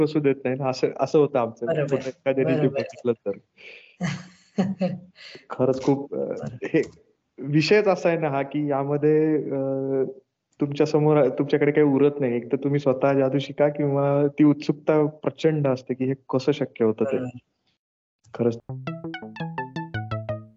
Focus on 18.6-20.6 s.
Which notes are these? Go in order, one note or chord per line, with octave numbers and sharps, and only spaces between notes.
C3
E3 E5
E3
F#5
A2
A5
E3 G#5
C3 A5
E3 A5
A2 F#5
A2 E5
A2 D#5